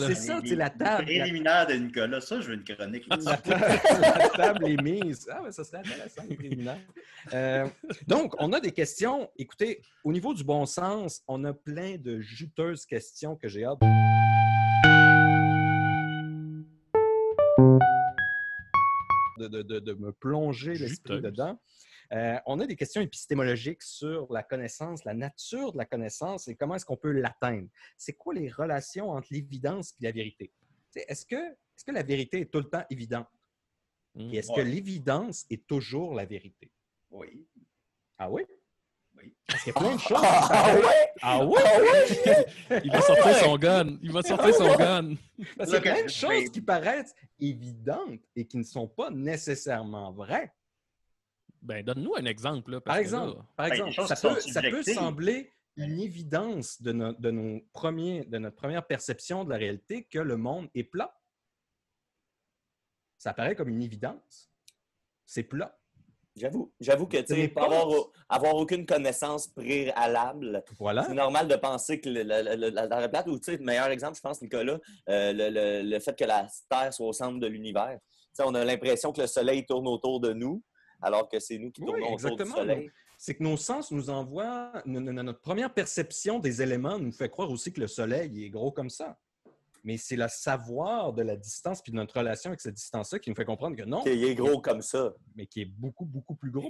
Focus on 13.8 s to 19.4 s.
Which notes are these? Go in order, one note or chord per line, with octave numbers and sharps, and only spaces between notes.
A2 G5
D#3 F#5
A4
D5
C3
F#5
G#6
C#6
C#6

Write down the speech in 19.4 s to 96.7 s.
de, de- de- de me plonger l'esprit dedans. Euh, on a des questions épistémologiques sur la connaissance, la nature de la connaissance et comment est-ce qu'on peut l'atteindre. C'est quoi les relations entre l'évidence et la vérité? Est-ce que, est que la vérité est tout le temps évidente? Et est-ce Ouais. que l'évidence est toujours la vérité? Oui. Ah oui? Oui. Parce qu'il y a plein de choses. qui Ah paraissent- ouais? Ah oui? Il va sortir son gun. Il va sortir son gun. Parce qu'il y a plein de choses qui paraissent évidentes et qui ne sont pas nécessairement vraies. Ben, donne-nous un exemple. Là, Par parce que exemple, là- par Ben, exemple choses ça, peut, ça peut sembler une évidence de, no- de nos premiers, de notre première perception de la réalité que le monde est plat. Ça paraît comme une évidence. C'est plat. J'avoue, j'avoue que tu avoir, avoir aucune connaissance préalable, Voilà. c'est normal de penser que le- le- le- la Terre est plate. Ou tu sais, le meilleur exemple, je pense, Nicolas, euh, le, le- le fait que la Terre soit au centre de l'univers. Tu sais, on a l'impression que le Soleil tourne autour de nous, alors que c'est nous qui Oui, tournons autour du. Soleil. C'est que nos sens nous envoient, no- no- notre première perception des éléments nous fait croire aussi que le Soleil est gros comme ça. Mais c'est le savoir de la distance puis de notre relation avec cette distance-là qui nous fait comprendre que non, Qu'il est gros comme ça. mais qui est beaucoup, beaucoup plus gros.